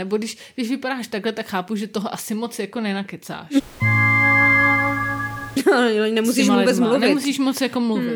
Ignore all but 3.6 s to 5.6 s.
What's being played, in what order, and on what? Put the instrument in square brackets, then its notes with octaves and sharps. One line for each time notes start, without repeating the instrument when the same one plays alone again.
[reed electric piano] A2 [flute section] C#4 D6 G#6 [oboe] C6